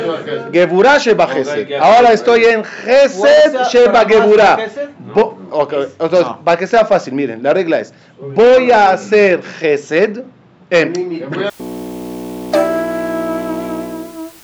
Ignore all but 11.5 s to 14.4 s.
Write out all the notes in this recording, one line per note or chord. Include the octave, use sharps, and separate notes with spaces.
B1
E4 G4 D5